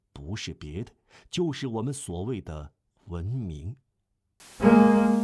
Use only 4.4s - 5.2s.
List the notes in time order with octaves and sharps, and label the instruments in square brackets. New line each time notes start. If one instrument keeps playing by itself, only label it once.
[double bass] G#3 A#3